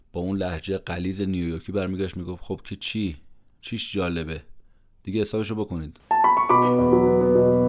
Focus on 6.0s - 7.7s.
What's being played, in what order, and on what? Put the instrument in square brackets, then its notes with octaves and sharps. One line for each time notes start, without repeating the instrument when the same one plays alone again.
[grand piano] A5
B5
C#6
B2 B5 D6
B3
E2
F#3
B3
B3
B2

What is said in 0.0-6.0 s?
با اون لحجه قلیز نیویورکی برمیگشت می‌گفت خب که چی؟ چیش جالبه؟ دیگه حسابشو بکنید.